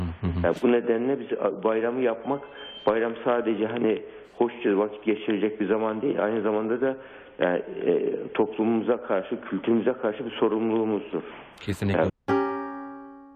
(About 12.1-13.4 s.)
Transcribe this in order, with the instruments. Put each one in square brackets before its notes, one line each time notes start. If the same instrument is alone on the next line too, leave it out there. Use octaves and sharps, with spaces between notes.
[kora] C#4 G4 A#4